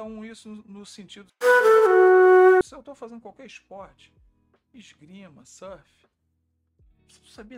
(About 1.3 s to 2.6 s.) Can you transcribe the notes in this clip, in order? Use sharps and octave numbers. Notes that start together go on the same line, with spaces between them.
B4
A4
A4
F#4